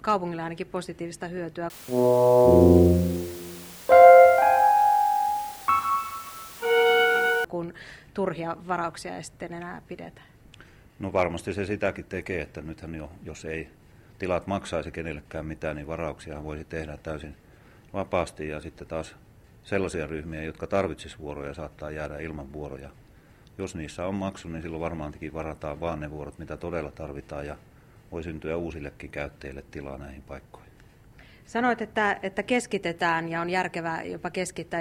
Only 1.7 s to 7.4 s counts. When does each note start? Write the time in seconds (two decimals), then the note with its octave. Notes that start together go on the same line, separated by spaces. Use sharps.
1.91 B2
2.45 F2
3.89 C5 E5 F5
4.38 G5 G#5
5.68 C#6 E6
6.62 A#4 F#5